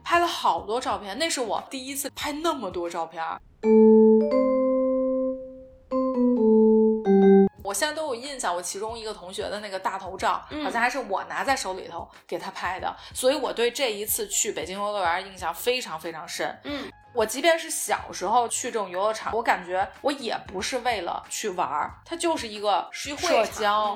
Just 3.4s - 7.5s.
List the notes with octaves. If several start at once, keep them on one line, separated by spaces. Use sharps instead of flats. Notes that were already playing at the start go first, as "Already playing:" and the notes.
A3 A4
D5
C4 C5
C4 C5
B3 B4
A3 A4
G3 G4
G3 G4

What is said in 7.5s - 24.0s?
我现在都有印象。我其中一个同学的那个大头照，嗯好像还是我拿在手里头给他拍的，所以我对这一次去北京游乐园印象非常非常深。嗯我即便是小时候去这种游乐场，我感觉我也不是为了去玩儿，它就是一个社交。